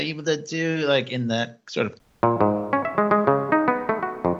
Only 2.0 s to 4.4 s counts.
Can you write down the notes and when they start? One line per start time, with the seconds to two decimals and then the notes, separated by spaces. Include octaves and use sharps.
2.23 A#2
2.41 G#2
2.73 C#4
2.85 E5
2.98 G#3
3.11 G#3
3.27 C#3
3.52 D#4
3.68 B3
3.89 A3
4.03 F#4
4.25 F2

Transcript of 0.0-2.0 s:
Evil the dude like in that sort of